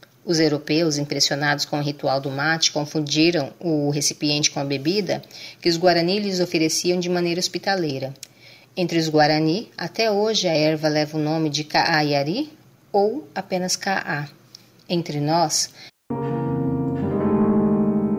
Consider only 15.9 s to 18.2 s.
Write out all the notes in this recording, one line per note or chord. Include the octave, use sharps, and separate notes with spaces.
C#3 A#3
E3
F2
F2
F#2
D#3 G3
G#3
D#3 A3